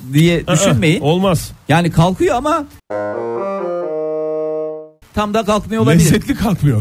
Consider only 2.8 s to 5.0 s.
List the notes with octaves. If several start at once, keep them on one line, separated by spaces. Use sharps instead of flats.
G#2
A#2
G3
F3
D#3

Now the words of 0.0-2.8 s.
diye düşünmeyin. Aa, Olmaz. Yani kalkıyor ama